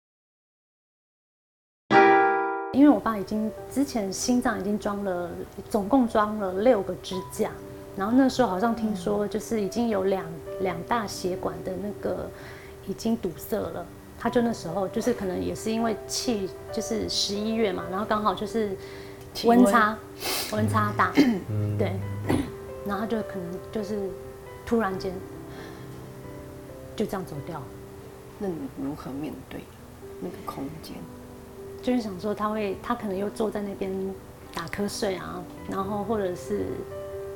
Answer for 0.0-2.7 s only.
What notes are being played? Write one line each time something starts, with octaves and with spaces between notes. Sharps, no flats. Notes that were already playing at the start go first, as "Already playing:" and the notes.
E4 G4 A#4 B4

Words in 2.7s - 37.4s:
因为我爸已经之前心脏已经装了，总共装了六个支架，然后那时候好像听说就是已经有两两大血管的那个已经堵塞了。他就那时候就是可能也是因为气，就是十一月嘛，然后刚好就是温温差温差大，嗯，对，然后他就可能就是突然间就这样走掉了。那你如何面对那个空间？就是想说他会，他可能又坐在那边打瞌睡啊，然后或者是